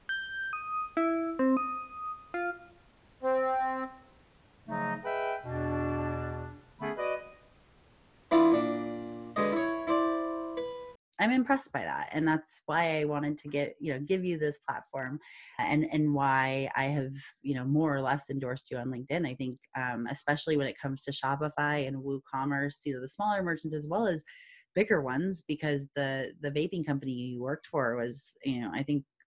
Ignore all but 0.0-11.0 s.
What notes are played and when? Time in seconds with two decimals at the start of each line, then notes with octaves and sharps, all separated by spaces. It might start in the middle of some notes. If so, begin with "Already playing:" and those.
0.09 G6
0.53 D#6
0.97 E4
1.39 C4
1.57 D#6
2.34 F4
3.23 C4
4.67 C#3 F3 F#3 A3 D#4
5.05 G#4 B4 D#5 E5 G5
5.45 E2 B2 D4
6.81 D3 A3 B3 C#4 G#4 B5
6.97 F#4 B4 D5 D#5
8.31 E3 B3 D4 E4 F4
8.51 A#2 D4
9.36 B2 D3 G#3 D#5
9.52 E4 C#5
9.87 E4 C5 D5
10.57 B4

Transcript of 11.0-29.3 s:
I'm impressed by that. And that's why I wanted to get, you know, give you this platform and, and why I have, you know, more or less endorsed you on LinkedIn. I think, um, especially when it comes to Shopify and WooCommerce, you know, the smaller merchants as well as bigger ones, because the, the vaping company you worked for was, you know, I think